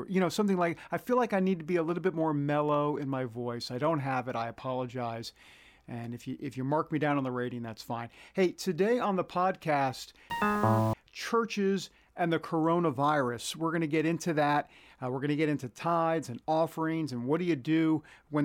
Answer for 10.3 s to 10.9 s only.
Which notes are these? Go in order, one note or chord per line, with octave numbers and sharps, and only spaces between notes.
A#5
G#3 A5
A2